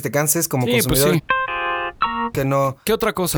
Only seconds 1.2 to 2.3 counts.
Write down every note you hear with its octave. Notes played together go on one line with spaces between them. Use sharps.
C5
F4 G4 G#4 C5
A#3 A#4 A#5 C#6 E6